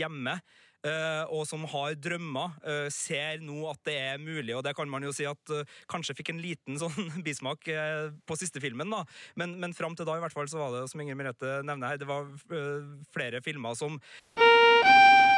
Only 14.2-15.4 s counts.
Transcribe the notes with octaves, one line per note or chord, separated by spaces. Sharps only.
A#4
G5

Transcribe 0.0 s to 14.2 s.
hjemme og som har drømmer, ser nå at det er mulig. Og det kan man jo si at kanskje fikk en liten sånn bismak på siste filmen, da. Men, men fram til da i hvert fall så var det, som Inger Merete nevner her, det var flere filmer som